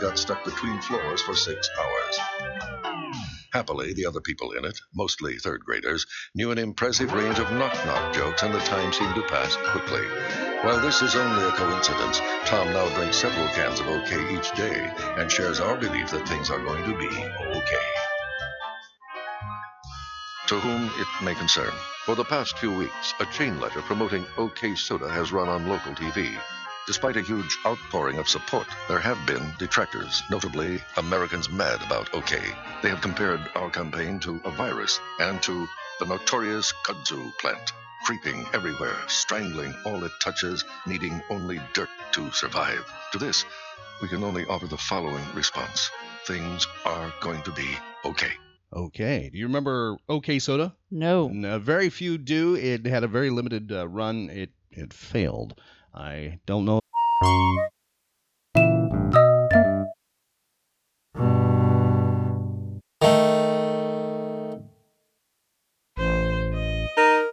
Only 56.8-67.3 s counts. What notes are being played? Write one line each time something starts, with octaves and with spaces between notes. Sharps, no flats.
A#5
F#2 C6 C#6
D#5
A#2 C#3 E3 E5 E7
A1 G2
B2 D#5 D#6 E6
F#2 A#3 E5 A6
G2
G2 B2
D#3 A3
A1 C5
D#5
D#4 A#4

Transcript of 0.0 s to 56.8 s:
got stuck between floors for six hours. Happily, the other people in it, mostly third graders, knew an impressive range of knock knock jokes, and the time seemed to pass quickly. While this is only a coincidence, Tom now drinks several cans of OK each day and shares our belief that things are going to be okay. To whom it may concern, for the past few weeks, a chain letter promoting OK Soda has run on local TV. Despite a huge outpouring of support, there have been detractors, notably Americans mad about OK. They have compared our campaign to a virus and to the notorious kudzu plant, creeping everywhere, strangling all it touches, needing only dirt to survive. To this, we can only offer the following response Things are going to be okay. Okay. Do you remember OK Soda? No. No, very few do. It had a very limited uh, run. It it failed. I don't know